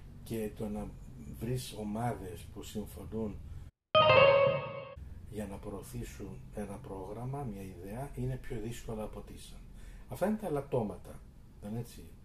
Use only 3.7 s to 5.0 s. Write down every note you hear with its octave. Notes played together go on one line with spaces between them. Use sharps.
D#5
A#5
C5
C#5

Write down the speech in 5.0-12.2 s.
για να προωθήσουν ένα πρόγραμμα, μια ιδέα, είναι πιο δύσκολο από ό,τι ήσαν. Αυτά είναι τα λατώματα, δεν έτσι,